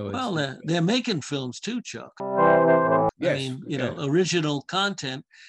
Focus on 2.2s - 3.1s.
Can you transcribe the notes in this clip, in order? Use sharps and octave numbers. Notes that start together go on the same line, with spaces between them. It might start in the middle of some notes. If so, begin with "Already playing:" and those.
Already playing: C3 G3
E3 C5
C5
A2
C5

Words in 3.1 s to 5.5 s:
Yes, I mean, you yeah. know, original content,